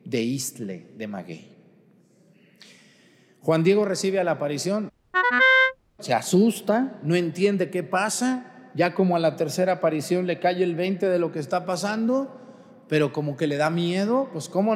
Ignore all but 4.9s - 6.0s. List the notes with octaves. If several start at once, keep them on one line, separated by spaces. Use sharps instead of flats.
F#4
B4
B3
C5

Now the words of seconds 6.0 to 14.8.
se asusta, no entiende qué pasa, ya como a la tercera aparición le cae el 20 de lo que está pasando, pero como que le da miedo, pues ¿cómo